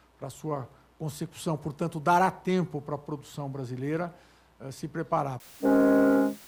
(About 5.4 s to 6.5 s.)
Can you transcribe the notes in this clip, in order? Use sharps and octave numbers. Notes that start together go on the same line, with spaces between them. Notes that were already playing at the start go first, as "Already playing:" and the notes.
C3 D#3 G#3 C#4